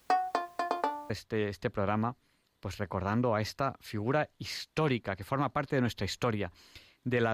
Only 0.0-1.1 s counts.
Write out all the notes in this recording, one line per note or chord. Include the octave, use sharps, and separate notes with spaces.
F#4
F4
F4
F4
D4